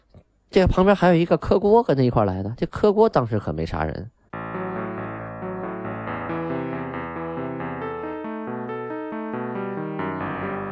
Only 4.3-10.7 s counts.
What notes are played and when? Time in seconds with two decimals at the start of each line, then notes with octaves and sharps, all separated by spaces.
4.33 A1
4.54 F#3
4.76 A2
4.97 A1
5.19 A1
5.42 F#3
5.63 A2
5.85 A1
6.07 E2
6.29 E3
6.50 C3
6.73 E2
6.93 E2
7.16 E3
7.37 C3
7.60 E2
7.82 A4
8.03 D#4
8.24 A3
8.47 B2
8.69 A4
8.90 D#4
9.12 A3
9.33 B2
9.55 G3
9.77 D#3
9.99 F#2
10.20 G1
10.43 G3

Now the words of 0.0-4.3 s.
这个旁边还有一个柯郭跟他一块来的。这柯郭当时可没杀人